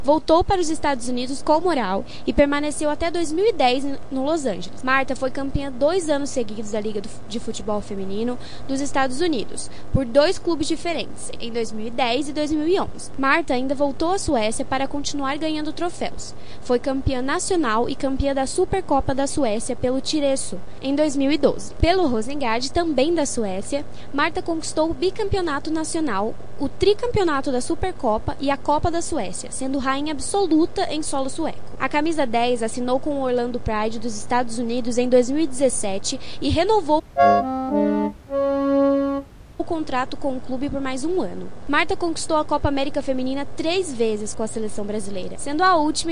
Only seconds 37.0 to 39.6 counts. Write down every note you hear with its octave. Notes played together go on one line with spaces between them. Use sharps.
G#2 C#5 F5
C4
G#3 D4
C#4